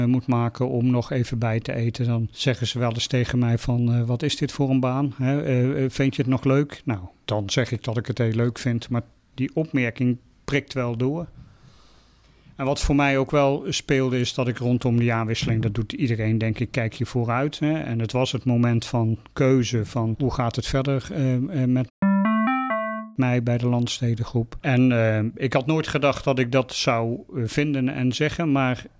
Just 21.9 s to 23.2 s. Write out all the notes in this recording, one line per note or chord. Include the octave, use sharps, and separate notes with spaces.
G3
A3
C4
A3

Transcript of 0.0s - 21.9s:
eh, moet maken om nog even bij te eten. Dan zeggen ze wel eens tegen mij van, eh, wat is dit voor een baan? Hè? Eh, eh, vind je het nog leuk? Nou, dan zeg ik dat ik het heel leuk vind. Maar die opmerking prikt wel door. En wat voor mij ook wel speelde is dat ik rondom de jaarwisseling, dat doet iedereen denk ik, kijk je vooruit. Hè? En het was het moment van keuze van hoe gaat het verder eh, eh, met